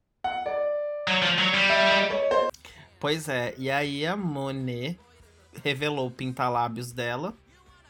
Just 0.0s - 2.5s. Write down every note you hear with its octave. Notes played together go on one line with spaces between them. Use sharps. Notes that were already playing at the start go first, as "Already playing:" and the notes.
F#5
D5
F#3
F3
F#3
G3
E5
D#5
C#5
C5